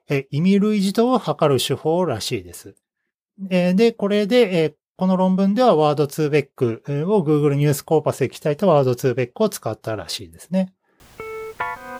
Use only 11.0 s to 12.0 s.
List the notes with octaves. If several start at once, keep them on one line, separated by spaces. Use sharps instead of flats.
A4
B4 F5 A5 B5 C#6
B3 C5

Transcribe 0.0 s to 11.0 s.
意味類似度を測る手法らしいです。で、これで、この論文ではワード2ベックを Google ニュースコーパスで鍛えたワード2ベックを使ったらしいですね。